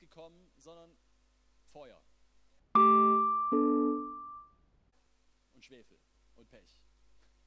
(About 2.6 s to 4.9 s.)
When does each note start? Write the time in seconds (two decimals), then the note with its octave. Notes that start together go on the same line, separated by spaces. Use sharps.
2.75 A3 G4 D6
3.52 B3 D4 A4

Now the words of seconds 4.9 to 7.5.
und Schwefel und Pech.